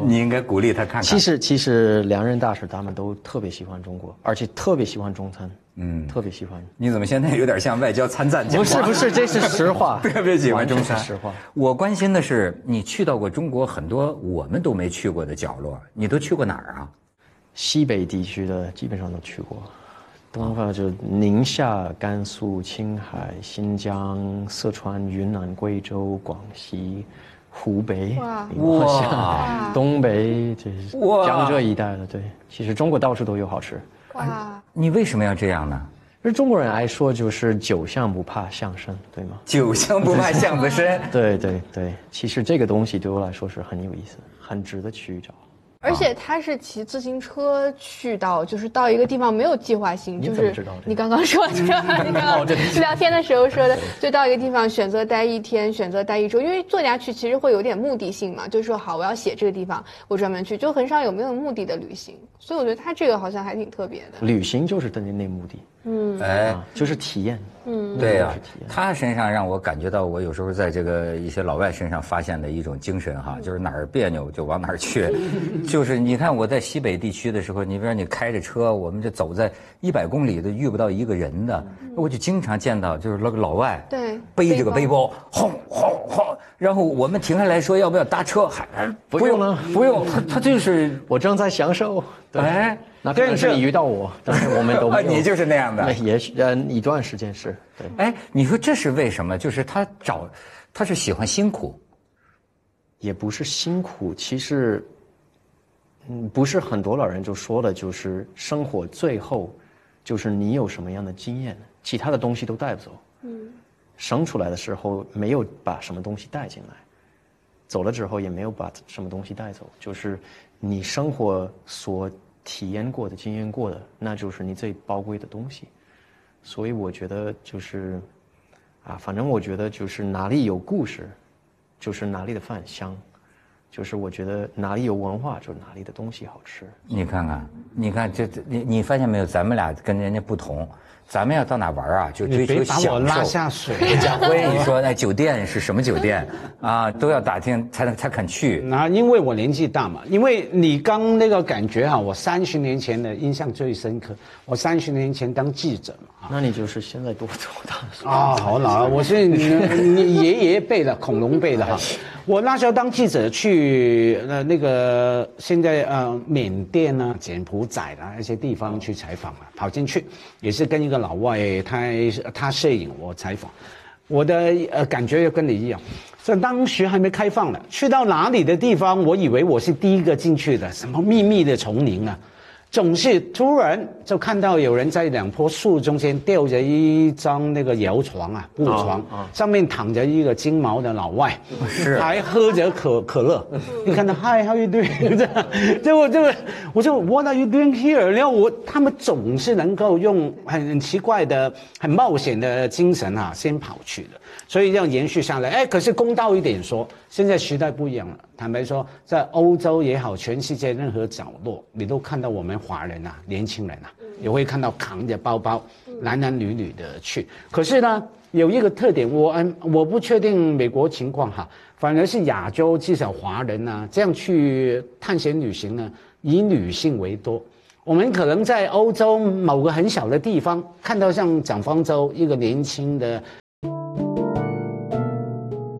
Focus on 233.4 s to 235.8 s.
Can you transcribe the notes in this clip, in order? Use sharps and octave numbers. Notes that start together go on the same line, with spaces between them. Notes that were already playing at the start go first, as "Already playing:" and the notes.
D3 E4
D3 G3 D4
A3 E4 F4 A#4
A#2 D3 D5 F#5
B2 A#3 A4 E5 F5
G#4